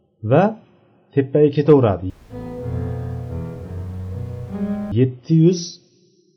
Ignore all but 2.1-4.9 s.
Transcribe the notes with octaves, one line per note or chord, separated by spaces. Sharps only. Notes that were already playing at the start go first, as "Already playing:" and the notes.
A1 B3
F2 B2
E2
F#2
B2
G3 G#3